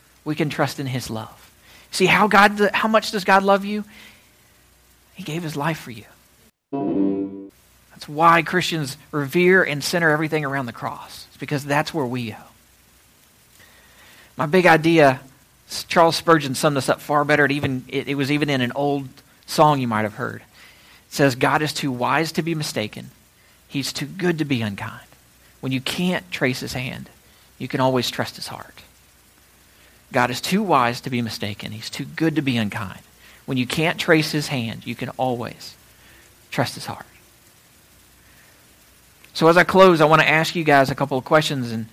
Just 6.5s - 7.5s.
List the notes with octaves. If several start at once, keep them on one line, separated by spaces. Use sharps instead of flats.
C#3
G2
E2
G2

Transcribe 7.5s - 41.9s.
That's why Christians revere and center everything around the cross. It's because that's where we go. My big idea Charles Spurgeon summed this up far better. It, even, it, it was even in an old song you might have heard. It says, God is too wise to be mistaken. He's too good to be unkind. When you can't trace his hand, you can always trust his heart. God is too wise to be mistaken. He's too good to be unkind. When you can't trace his hand, you can always trust his heart. So, as I close, I want to ask you guys a couple of questions and,